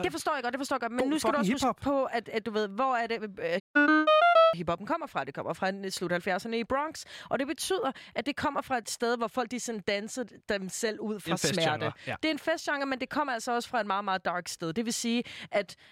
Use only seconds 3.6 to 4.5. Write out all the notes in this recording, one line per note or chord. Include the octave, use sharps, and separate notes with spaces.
D4
D#4
D#5
F5
E5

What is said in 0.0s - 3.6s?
Det forstår jeg godt, det forstår jeg godt. Men nu skal du også huske på, at, at du ved, hvor er det, øh,